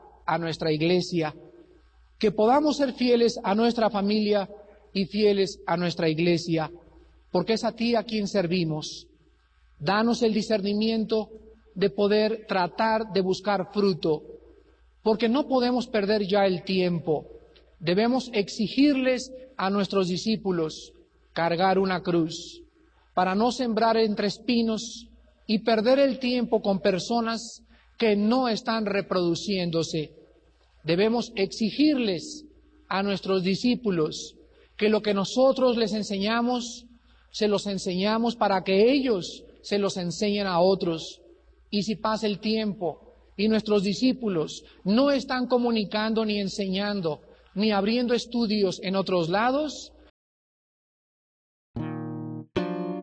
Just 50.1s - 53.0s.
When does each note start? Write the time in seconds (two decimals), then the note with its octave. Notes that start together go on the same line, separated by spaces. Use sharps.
51.76 A#2 D#3
52.57 F3 F#3 D4 F4